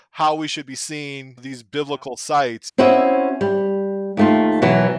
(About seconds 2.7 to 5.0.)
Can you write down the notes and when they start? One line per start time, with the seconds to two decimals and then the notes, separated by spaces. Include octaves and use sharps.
2.78 C4 C#4 E4 F#4 D#5 E5
3.41 G3
4.17 D#2 A3 F4
4.62 B2 E3 F#3 B3